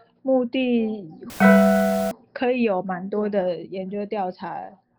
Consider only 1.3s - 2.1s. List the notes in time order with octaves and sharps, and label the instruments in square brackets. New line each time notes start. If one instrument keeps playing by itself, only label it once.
[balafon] G3 [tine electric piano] B4 E5 F#5